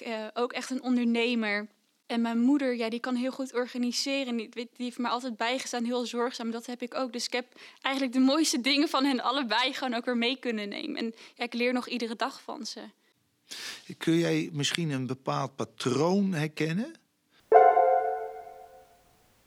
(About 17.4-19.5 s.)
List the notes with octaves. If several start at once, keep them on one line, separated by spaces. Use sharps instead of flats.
A4 C5 F5 F#5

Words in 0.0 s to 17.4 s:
eh, ook echt een ondernemer. En mijn moeder, ja, die kan heel goed organiseren. Die, die heeft me altijd bijgestaan, heel zorgzaam. Dat heb ik ook. Dus ik heb eigenlijk de mooiste dingen van hen allebei gewoon ook weer mee kunnen nemen. En ja, ik leer nog iedere dag van ze. Kun jij misschien een bepaald patroon herkennen